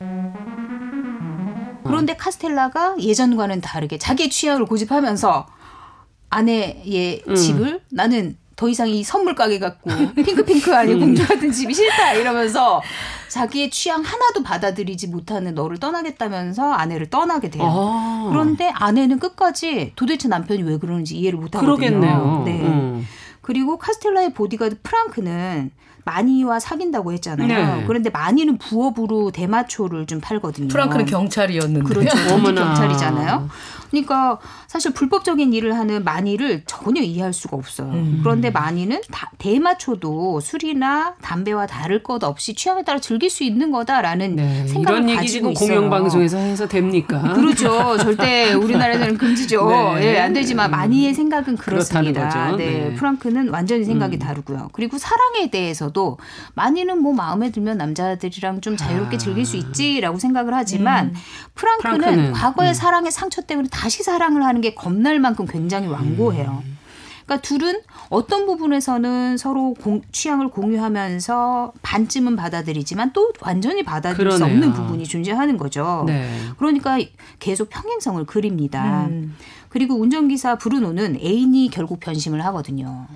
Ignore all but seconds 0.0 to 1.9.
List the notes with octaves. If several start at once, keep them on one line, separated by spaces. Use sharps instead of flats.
F#3
G#3
A#3
A#3
B3
B3
C#4
B3
A#3
E3
D#3
F#3
G#3
A#3
B3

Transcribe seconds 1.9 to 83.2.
그런데 카스텔라가 예전과는 다르게 자기의 취향을 고집하면서 아내의 음. 집을 나는 더 이상 이 선물 가게 같고 핑크핑크 아니고 공주 같은 집이 싫다 이러면서 자기의 취향 하나도 받아들이지 못하는 너를 떠나겠다면서 아내를 떠나게 돼요. 아. 그런데 아내는 끝까지 도대체 남편이 왜 그러는지 이해를 못하거든요. 그러겠네요. 네. 음. 그리고 카스텔라의 보디가드 프랑크는 마니와 사귄다고 했잖아요. 네. 그런데 마니는 부업으로 대마초를 좀 팔거든요. 프랑크는 경찰이었는데. 그렇죠. 경찰이잖아요. 그러니까 사실 불법적인 일을 하는 마니를 전혀 이해할 수가 없어요. 음. 그런데 마니는 다- 대마초도 술이나 담배와 다를 것 없이 취향에 따라 즐길 수 있는 거다라는 네. 생각을 이런 얘기 지금 있어요. 공영 방송에서 해서 됩니까? 그렇죠. 절대 우리나라에서는 금지죠. 네. 예, 안 되지만 마니의 생각은 그렇습니다. 네, 네. 음. 프랑크는 완전히 생각이 다르고요. 그리고 사랑에 대해서도 마니는 뭐 마음에 들면 남자들이랑 좀 자유롭게 아. 즐길 수 있지라고 생각을 하지만 프랑크는, 프랑크는, 과거의 음. 사랑의 상처 때문에 다시 사랑을 하는 게 겁날 만큼 굉장히 완고해요. 음. 그러니까 둘은 어떤 부분에서는 서로 공- 취향을 공유하면서 반쯤은 받아들이지만 또 완전히 받아들일 수 그러네요. 없는 부분이 존재하는 거죠. 네. 그러니까 계속 평행선을 그립니다. 음. 그리고 운전기사 브루노는 애인이 결국 변심을 하거든요.